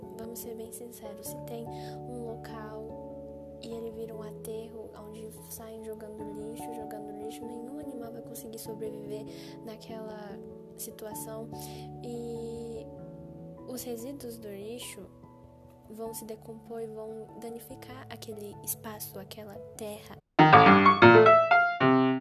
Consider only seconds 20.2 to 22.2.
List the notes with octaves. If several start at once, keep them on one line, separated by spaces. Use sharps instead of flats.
D#3
A1
G2
C#6
A#2
A3
E5
F5
C3